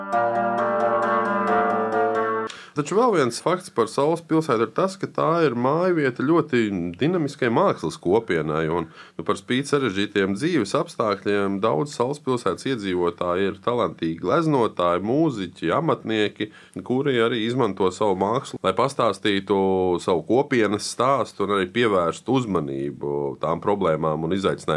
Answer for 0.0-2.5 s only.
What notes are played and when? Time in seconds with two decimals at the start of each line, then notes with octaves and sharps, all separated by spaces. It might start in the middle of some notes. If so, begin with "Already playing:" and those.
Already playing: G3 D4
0.12 A#2 A#3
0.35 G3
0.58 G3 A3
0.80 A#2
1.02 G3 A3
1.25 G3
1.47 A2 A#3
1.70 A2
1.92 A2 A#3
2.15 A3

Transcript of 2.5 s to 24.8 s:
Taču vēl viens fakts par Saules pilsētu ir tas, ka tā ir māja vieta ļoti dinamiskai mākslas kopienai. Un, nu, par spīti sarežģītiem dzīves apstākļiem, daudz Saules pilsētas iedzīvotāji ir talantīgi gleznotāji, mūziķi, amatnieki, kuri arī izmanto savu mākslu, lai pastāstītu savu kopienas stāstu un arī pievērstu uzmanību tām problēmām un izaicinājumiem,